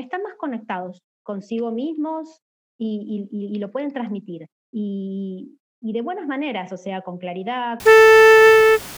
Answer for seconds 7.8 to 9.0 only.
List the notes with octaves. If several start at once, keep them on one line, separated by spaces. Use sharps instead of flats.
A4